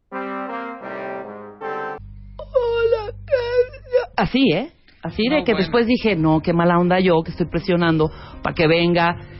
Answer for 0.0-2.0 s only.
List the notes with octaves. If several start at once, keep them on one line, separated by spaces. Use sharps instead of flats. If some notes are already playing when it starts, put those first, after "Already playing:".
G3 C4
A#3 C4
D#2 A2 C3 D#3 G3
G#2
C#2 D3 G3 C4 G4 A4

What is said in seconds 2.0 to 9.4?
hola, ca-". así, ¿eh? Así de No, que bueno. después dije, no, qué mala onda yo que estoy presionando para que venga